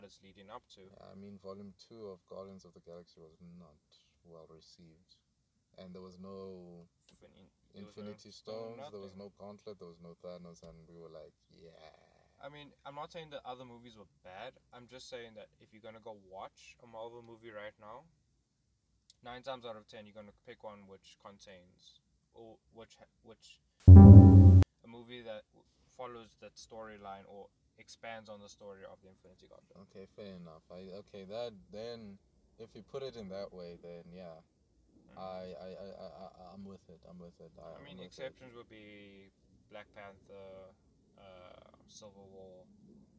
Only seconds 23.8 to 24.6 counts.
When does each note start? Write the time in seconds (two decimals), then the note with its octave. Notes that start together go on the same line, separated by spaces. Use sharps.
23.88 F#2
23.96 G3
24.04 G#2
24.12 F#2